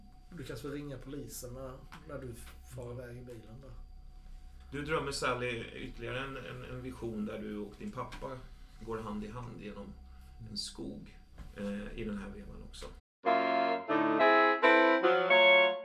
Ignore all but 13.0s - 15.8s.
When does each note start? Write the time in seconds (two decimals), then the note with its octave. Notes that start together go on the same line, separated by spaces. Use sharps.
13.26 F#2 A#3 F4 E5 F5
13.89 A2 D3 A3 D#4
14.20 C4 E4 G#4 E5
14.63 C4 E4 A4 B4
15.03 F3 F#3
15.29 F#3 A3 F4 C#5